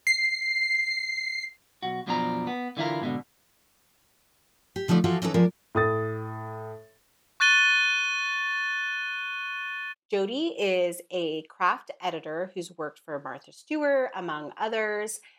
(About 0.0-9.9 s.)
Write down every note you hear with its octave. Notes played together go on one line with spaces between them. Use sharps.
C7
B1 F#4
F#2 B2 F3 D4 C#5 A#5
B3
D3 E3 E4 F4 A#4
G#2 B2 D3
G4
D3 F3 A3 D#4 D5
E3 F3 F4 F#4 A4
E3 C#4 D#4 G#4 A4 B4
F3 G#3 A#4 D5
A2 D#6 A6
C#6 F#6 A6 D#7 G7